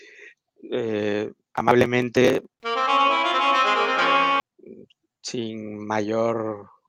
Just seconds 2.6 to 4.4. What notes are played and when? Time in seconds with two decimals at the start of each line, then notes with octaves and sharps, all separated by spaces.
2.65 A#3
2.76 C4
2.87 C#4
2.98 C#4
3.09 E4
3.24 F4
3.33 C4
3.38 C#4
3.53 C4
3.64 G#3
3.75 A#3
3.86 C4
3.98 F3 A#3 C#4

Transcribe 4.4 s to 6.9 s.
mm, sin mayor